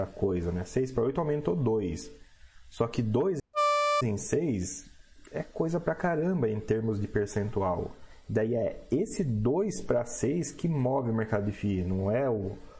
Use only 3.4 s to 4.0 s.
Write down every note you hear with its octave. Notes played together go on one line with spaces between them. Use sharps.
D5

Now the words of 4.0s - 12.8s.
em 6 é coisa pra caramba em termos de percentual. Daí é esse 2 para 6 que move o mercado de FII, não é o,